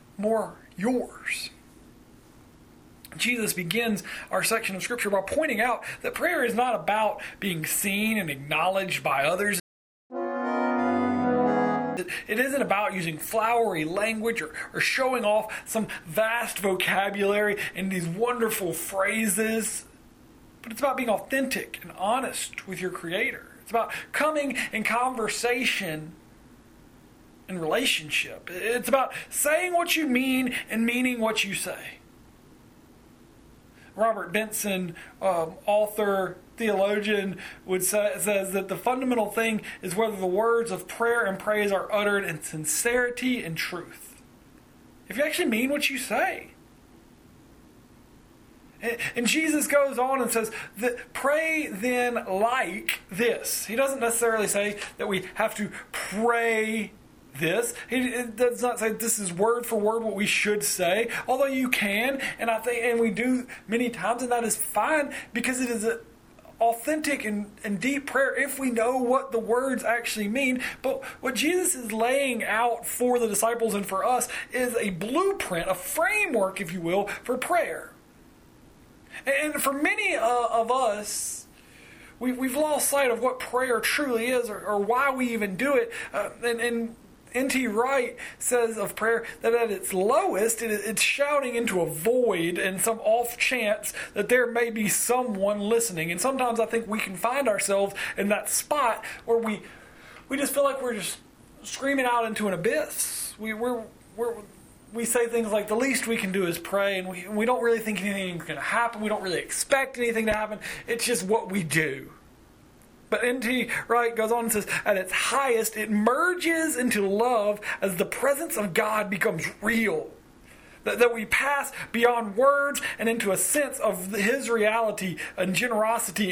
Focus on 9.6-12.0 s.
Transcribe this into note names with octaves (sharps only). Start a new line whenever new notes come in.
B3 C#4 F4
A#4 D#5
G2 F5
G#2 E3
C#4 G#4